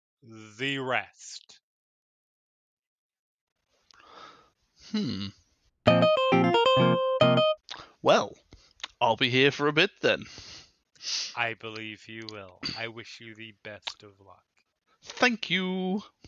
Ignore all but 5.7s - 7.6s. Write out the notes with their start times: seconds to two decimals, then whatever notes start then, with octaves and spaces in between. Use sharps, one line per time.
5.87 A#2 F3 C4 D#5
6.02 D#5
6.17 C5
6.32 A#2 F3 C4 G4
6.44 F4
6.54 A#4
6.66 C5
6.77 C3 F3 A#3
7.21 C3 F3 A#3 D#5
7.37 D#5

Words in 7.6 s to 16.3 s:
Well, I'll be here for a bit then. i believe you will. I wish you the best of luck Thank you.